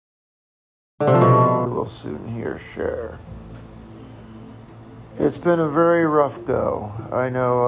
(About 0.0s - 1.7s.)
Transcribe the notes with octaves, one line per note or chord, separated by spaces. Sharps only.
D3
C3
F3
B2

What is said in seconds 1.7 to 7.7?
will soon here share. It's been a very rough go. I know